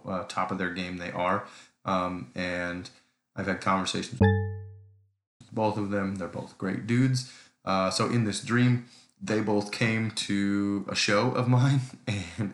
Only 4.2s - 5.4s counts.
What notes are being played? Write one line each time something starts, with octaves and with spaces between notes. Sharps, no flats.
G2 A4 G#5 A6